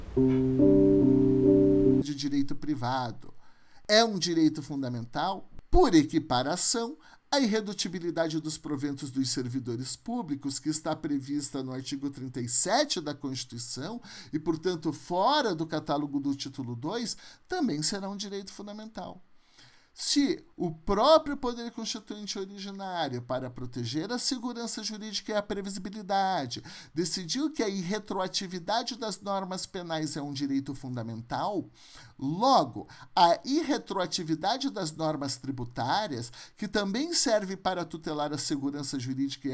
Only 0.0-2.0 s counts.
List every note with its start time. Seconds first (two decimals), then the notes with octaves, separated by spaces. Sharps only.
0.16 C3
0.59 G3 D4
1.01 C3
1.43 G3 D4
1.85 C3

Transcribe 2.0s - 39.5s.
de direito privado. É um direito fundamental, por equiparação, a irredutibilidade dos proventos dos servidores públicos, que está prevista no artigo 37 da Constituição e, portanto, fora do catálogo do título 2, também será um direito fundamental. Se o próprio Poder Constituinte originário, para proteger a segurança jurídica e a previsibilidade, decidiu que a irretroatividade das normas penais é um direito fundamental, logo, a irretroatividade das normas tributárias, que também serve para tutelar a segurança jurídica e